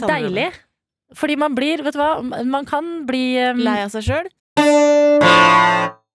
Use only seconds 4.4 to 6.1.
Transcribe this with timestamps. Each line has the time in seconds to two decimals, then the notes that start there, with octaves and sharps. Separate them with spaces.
4.57 D4
5.21 A2 F3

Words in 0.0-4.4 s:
om deilig? Fordi man blir, vet du hva, man kan bli um, Lei av seg sjøl?